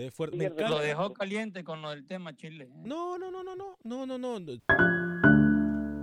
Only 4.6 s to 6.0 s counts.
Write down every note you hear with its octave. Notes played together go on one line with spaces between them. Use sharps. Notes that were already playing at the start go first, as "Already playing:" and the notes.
G#6
F3 F#6
D2 F#6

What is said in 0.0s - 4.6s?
eh, fuerte- me Lo dejó caliente con lo del tema Chile. ¿eh? No, no, no, no, no, no, no, no.